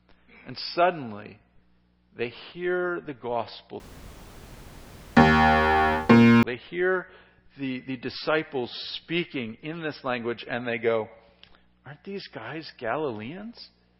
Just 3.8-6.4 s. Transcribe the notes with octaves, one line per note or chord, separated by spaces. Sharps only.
D#2
A#2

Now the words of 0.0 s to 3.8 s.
And suddenly, they hear the gospel.